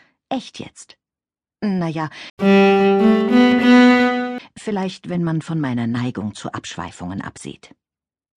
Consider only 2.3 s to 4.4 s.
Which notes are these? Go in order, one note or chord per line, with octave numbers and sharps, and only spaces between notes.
G3
A3
B3
B3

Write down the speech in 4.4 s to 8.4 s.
vielleicht, wenn man von meiner Neigung zu Abschweifungen absieht.